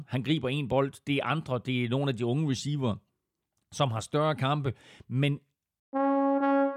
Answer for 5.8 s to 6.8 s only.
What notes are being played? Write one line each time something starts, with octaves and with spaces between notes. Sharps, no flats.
C#4
C#4